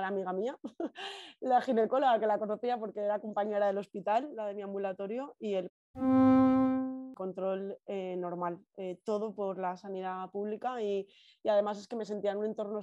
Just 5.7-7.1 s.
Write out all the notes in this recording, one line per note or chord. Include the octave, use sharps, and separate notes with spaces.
C4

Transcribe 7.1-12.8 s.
control eh, normal. Eh, todo por la sanidad pública y, y, además es que me sentía en un entorno